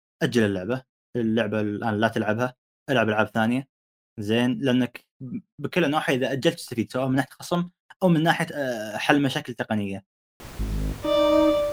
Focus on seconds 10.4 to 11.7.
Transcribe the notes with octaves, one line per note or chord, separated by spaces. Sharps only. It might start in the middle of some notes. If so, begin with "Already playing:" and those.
G#1
D#4 D5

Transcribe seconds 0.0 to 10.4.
أجل اللعبة، اللعبة الآن لا تلعبها، العب ألعاب ثانية زين، لأنك ب بكل النواحي إذا أجلت تستفيد سواء من ناحية خصم أو من ناحية آآ حل مشاكل تقنية.